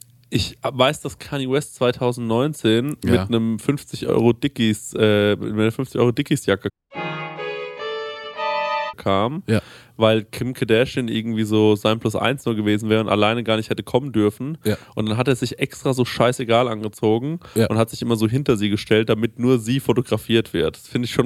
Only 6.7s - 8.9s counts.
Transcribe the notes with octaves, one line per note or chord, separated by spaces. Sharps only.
D#3 F3 G#4 C#5
G#4 B4 C#5
A4 D5
D5 D#5 A5 B5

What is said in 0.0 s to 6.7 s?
Ich weiß, dass Kanye West 2019 mit Ja. einem 50 Euro Dickies, äh, mit einer 50 Euro Dickies Jacke